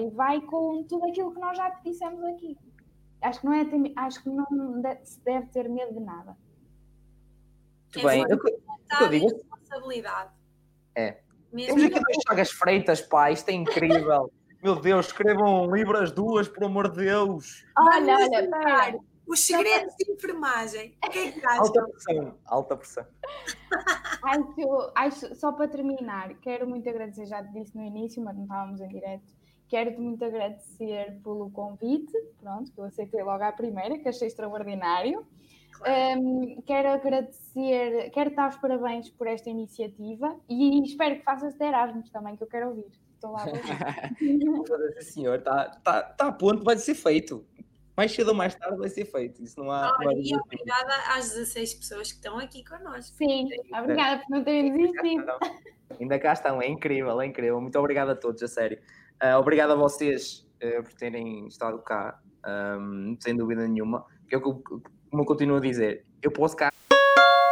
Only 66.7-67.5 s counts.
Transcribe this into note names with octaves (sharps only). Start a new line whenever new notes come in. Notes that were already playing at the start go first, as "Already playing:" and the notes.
C#5
F5